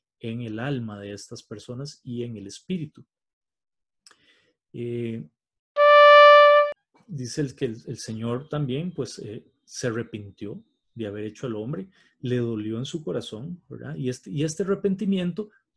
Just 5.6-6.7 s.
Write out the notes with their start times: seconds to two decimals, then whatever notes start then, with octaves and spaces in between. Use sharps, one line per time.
5.78 D5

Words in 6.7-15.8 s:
dice el que el, Señor también pues eh, se arrepintió de haber hecho al hombre, le dolió en su corazón, ¿verdad? Y este, y este arrepentimiento